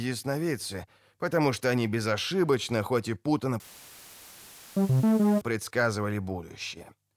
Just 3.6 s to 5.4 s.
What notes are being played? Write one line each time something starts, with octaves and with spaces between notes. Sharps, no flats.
G3
C3
A3
G#3